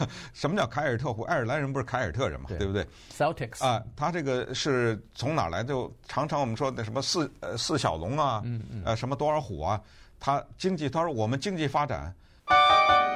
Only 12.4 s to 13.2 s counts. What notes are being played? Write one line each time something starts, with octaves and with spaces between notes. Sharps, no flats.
D5 F#5 D6
D#5 G5
D5 F#5